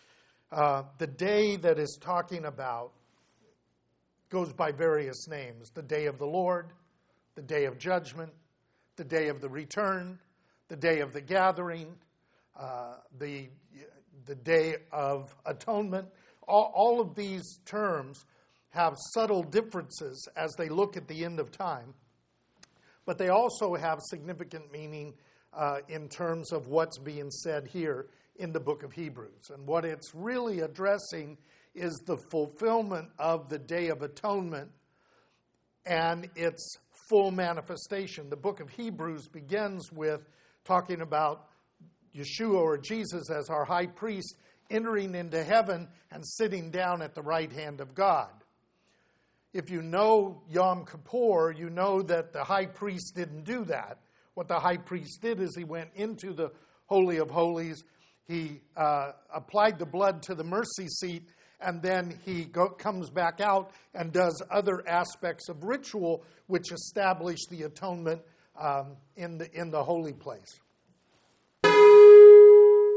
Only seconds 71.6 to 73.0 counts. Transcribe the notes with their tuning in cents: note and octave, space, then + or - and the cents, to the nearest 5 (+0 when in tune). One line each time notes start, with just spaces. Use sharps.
G#4 +0 B4 -15